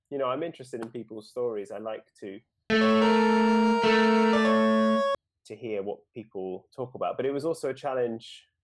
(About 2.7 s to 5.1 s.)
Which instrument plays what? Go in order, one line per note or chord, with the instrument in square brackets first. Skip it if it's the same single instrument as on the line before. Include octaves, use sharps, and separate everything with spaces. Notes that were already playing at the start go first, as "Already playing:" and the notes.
Already playing: [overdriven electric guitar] A3
[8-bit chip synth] C#5
A#4
[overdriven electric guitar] A3
[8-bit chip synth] D5
C#5